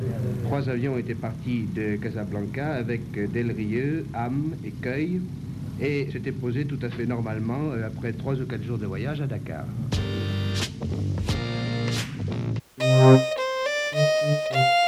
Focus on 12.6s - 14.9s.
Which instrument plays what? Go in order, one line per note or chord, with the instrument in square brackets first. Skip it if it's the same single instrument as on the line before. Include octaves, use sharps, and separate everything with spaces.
[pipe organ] C3 [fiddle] D#5
[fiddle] C5
D5
[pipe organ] D3 [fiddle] D#5
[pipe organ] D3
[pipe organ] C3 [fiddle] F5